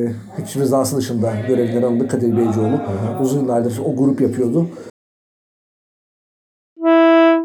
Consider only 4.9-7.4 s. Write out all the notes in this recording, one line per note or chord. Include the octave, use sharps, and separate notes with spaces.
E4